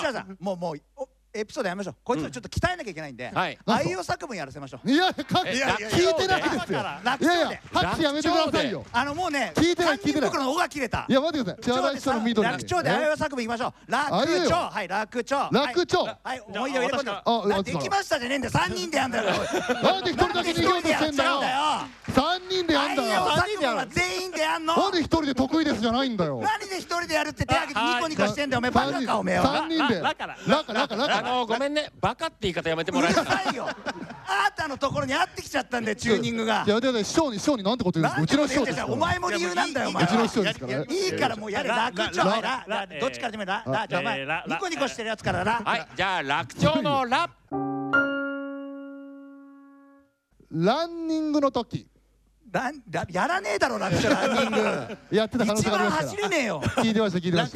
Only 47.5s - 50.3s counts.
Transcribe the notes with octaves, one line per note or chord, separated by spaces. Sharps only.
C#3 G4
C#4 F6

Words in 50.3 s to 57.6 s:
ランニングの時ランラやらねえだろ楽勝ランニング。やってた可能一番性がありますから。走れねえよ。聞いてました聞いてました。